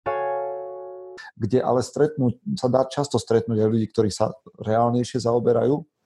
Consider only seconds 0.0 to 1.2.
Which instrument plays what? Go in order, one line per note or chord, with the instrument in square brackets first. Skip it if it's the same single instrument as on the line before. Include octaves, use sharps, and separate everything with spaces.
[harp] F#4 A4 C#5 F5 G#5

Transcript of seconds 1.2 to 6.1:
kde ale stretnú, sa dá často stretnúť aj ľudí, ktorí sa reálnejšie zaoberajú